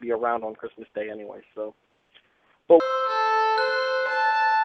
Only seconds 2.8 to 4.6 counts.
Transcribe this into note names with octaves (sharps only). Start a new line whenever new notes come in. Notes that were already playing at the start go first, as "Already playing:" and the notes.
Already playing: C5 E6
A4
C5 F#6
A5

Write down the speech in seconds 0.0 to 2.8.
to be around on Christmas Day anyway. So, but